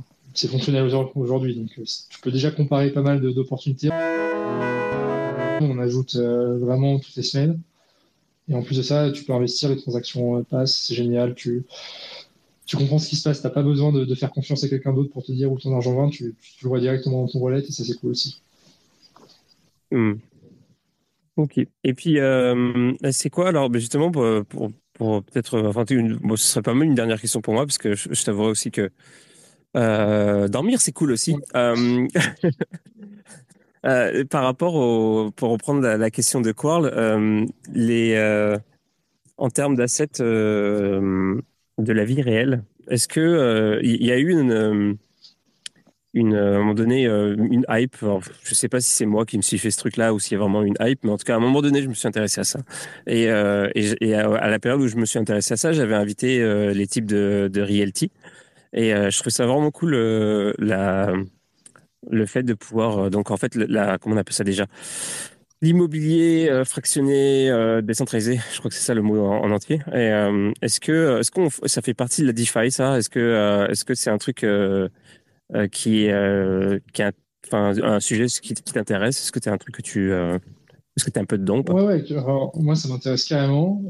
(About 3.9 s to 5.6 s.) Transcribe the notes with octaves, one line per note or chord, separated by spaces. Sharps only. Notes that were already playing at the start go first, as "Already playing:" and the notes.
Already playing: E3 E4
B4
G#3
G#3
B2
B4
G#3
C#3 B3
E4
B2
E4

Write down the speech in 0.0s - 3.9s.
c'est fonctionnel aujourd'hui. Donc, euh, tu peux déjà comparer pas mal d'opportunités.